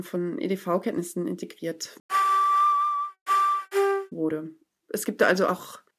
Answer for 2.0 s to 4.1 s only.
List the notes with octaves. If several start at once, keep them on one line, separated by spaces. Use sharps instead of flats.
D6
D6
G4